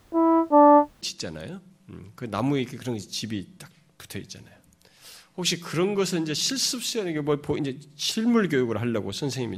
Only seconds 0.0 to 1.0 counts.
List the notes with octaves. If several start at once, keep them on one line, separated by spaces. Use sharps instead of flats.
E4
D4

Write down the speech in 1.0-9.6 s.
짓잖아요. 음, 그 나무에 그런 집이 딱 붙어 있잖아요. 혹시 그런 것을 이제 실습 시간에 뭐 이제 실물 교육을 하려고 선생님이